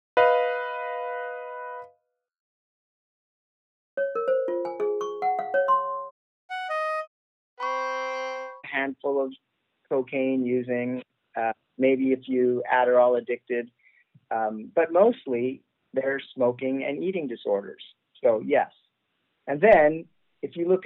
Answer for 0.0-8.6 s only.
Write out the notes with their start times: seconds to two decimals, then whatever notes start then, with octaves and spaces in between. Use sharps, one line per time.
0.17 B4 D#5 F5
3.97 C#5
4.15 A#4
4.28 C5
4.48 F4
4.65 G#5
4.80 G#4
5.01 C#6
5.22 F#5
5.39 F5
5.54 C#5
5.68 C6
6.50 F#5
6.69 D#5
7.60 C5 G5 B5 C#6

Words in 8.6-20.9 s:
handful of cocaine using, uh, maybe a few Adderall addicted, um, but mostly they're smoking and eating disorders. So yes. And then if you look